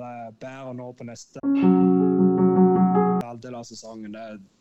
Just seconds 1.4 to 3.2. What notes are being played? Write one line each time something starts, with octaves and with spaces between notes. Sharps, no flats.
C#4
F#3
F#3
G#4
F#3
F#3
F#3
F#3
G#4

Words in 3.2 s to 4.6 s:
halvdel av sesongen, det,